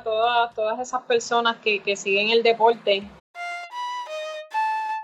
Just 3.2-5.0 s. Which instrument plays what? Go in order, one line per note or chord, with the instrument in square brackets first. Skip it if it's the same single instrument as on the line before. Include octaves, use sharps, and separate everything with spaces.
[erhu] F5
B5
D#5
A5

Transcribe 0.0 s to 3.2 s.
a todas, todas esas personas que, que siguen el deporte,